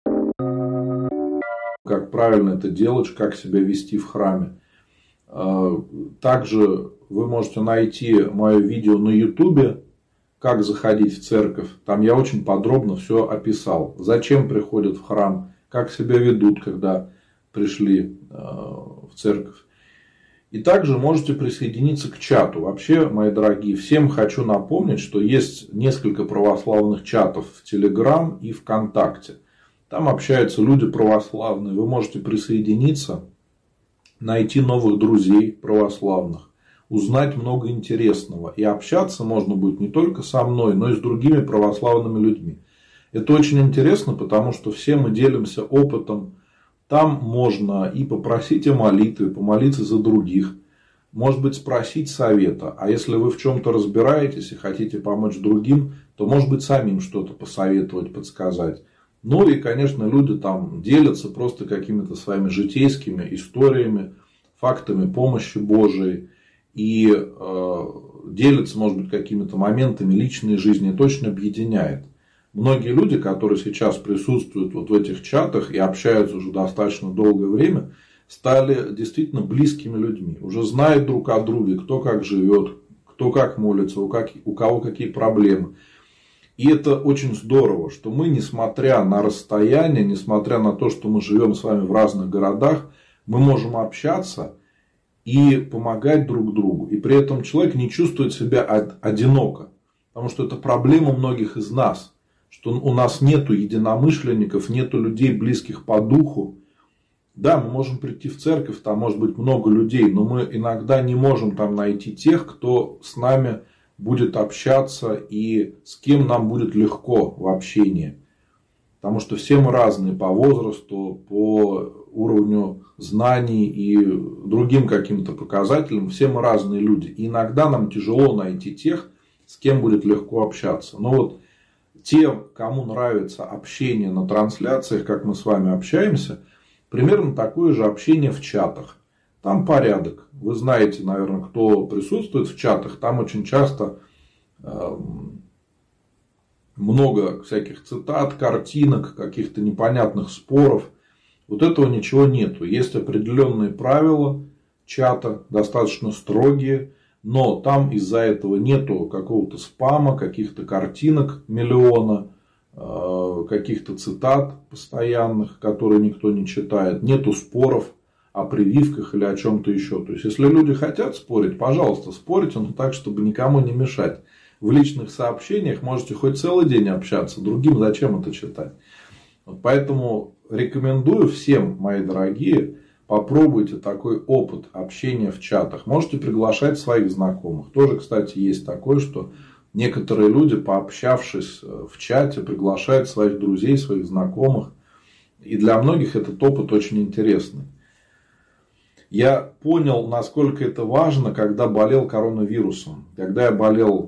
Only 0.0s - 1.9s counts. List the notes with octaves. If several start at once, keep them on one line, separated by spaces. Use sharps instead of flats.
A3 C4 D4 D#4 G4
C3 C4 F#4 D#5
D4 F#4
D5 F5 B5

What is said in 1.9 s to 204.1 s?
как правильно это делать, как себя вести в храме. А, также вы можете найти мое видео на ютубе, как заходить в церковь. Там я очень подробно все описал. Зачем приходят в храм, как себя ведут, когда пришли а, в церковь. И также можете присоединиться к чату. Вообще, мои дорогие, всем хочу напомнить, что есть несколько православных чатов в Телеграм и ВКонтакте. Там общаются люди православные. Вы можете присоединиться, найти новых друзей православных, узнать много интересного. И общаться можно будет не только со мной, но и с другими православными людьми. Это очень интересно, потому что все мы делимся опытом там можно и попросить о молитве, помолиться за других. Может быть, спросить совета. А если вы в чем-то разбираетесь и хотите помочь другим, то, может быть, самим что-то посоветовать, подсказать. Ну и, конечно, люди там делятся просто какими-то своими житейскими историями, фактами помощи Божией. И э, делятся, может быть, какими-то моментами личной жизни. Это очень объединяет. Многие люди, которые сейчас присутствуют вот в этих чатах и общаются уже достаточно долгое время, стали действительно близкими людьми. Уже знают друг о друге, кто как живет, кто как молится, у, как, у кого какие проблемы. И это очень здорово, что мы, несмотря на расстояние, несмотря на то, что мы живем с вами в разных городах, мы можем общаться и помогать друг другу. И при этом человек не чувствует себя одиноко. Потому что это проблема многих из нас что у нас нету единомышленников, нету людей, близких по духу. Да, мы можем прийти в церковь, там может быть много людей, но мы иногда не можем там найти тех, кто с нами будет общаться и с кем нам будет легко в общении. Потому что все мы разные по возрасту, по уровню знаний и другим каким-то показателям. Все мы разные люди. И иногда нам тяжело найти тех, с кем будет легко общаться. Но вот тем, кому нравится общение на трансляциях, как мы с вами общаемся, примерно такое же общение в чатах. Там порядок. Вы знаете, наверное, кто присутствует в чатах. Там очень часто э, много всяких цитат, картинок, каких-то непонятных споров. Вот этого ничего нету. Есть определенные правила, чата, достаточно строгие, но там из-за этого нету какого-то спама, каких-то картинок миллиона, э, каких-то цитат постоянных, которые никто не читает, нету споров о прививках или о чем-то еще. То есть, если люди хотят спорить, пожалуйста, спорите, но так, чтобы никому не мешать. В личных сообщениях можете хоть целый день общаться, другим зачем это читать. Вот поэтому рекомендую всем, мои дорогие, попробуйте такой опыт общения в чатах. Можете приглашать своих знакомых. Тоже, кстати, есть такое, что некоторые люди, пообщавшись э, в чате, приглашают своих друзей, своих знакомых. И для многих этот опыт очень интересный. Я понял, насколько это важно, когда болел коронавирусом. Когда я болел